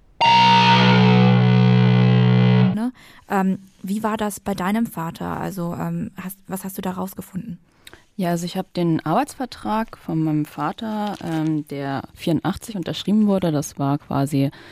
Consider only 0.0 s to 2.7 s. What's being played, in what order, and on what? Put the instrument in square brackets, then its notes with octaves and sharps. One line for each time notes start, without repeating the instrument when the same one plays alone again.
[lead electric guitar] B1 A#5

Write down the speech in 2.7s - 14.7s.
Ne? Ähm, wie war das bei deinem Vater? Also ähm, hast, was hast du da rausgefunden? Ja, also ich habe den Arbeitsvertrag von meinem Vater, ähm, der 84 unterschrieben wurde. Das war quasi